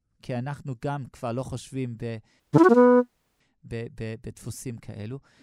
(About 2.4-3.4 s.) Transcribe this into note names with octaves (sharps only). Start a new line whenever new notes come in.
D3
E4
F#4
A#3
B3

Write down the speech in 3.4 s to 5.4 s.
ב, ב, בדפוסים כאלו,